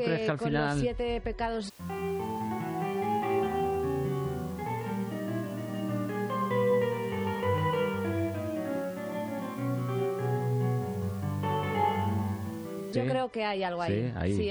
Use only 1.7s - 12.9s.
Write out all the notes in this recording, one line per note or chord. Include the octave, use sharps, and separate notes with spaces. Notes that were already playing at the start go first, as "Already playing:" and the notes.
F2
G4
F2
A2 A4
A2
F#4
E3
G3 G4
A2 G#4
A2 G4
E2 G4
E2
C#3
F#3
E2
E2
G#4
A#2 A4
A#4
G3
G3 D#4
A#2 E4
A#2 D4
D#4
G3
D#4
A#2 D4
G3 G#4
G3 C5
A#2 B4
A#2
A#4
G3
G2 A4
A#4
G2
B4
D#3
B4
G3 A#4
G2
E4
G2
A2 D#4
F#3
C#4
F#3
A2 D4
A2 D4
C#4
F#3 C4
B2 C#4
F#3
G4
F#3
B2 G#4
B2
F#3
G2
G2
D3
F#3 A4
G2 A4
G#4
G2 A4
A2
A2
E3
G3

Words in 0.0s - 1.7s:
crees que al con final- los siete pecados,